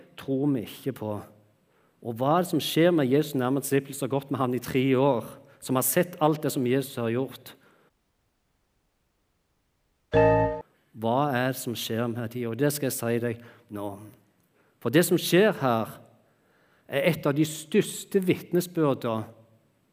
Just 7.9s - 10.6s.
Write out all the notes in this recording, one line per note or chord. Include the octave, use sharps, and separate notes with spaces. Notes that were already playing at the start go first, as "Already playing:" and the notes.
A1 C#4 A#4 D#5 A5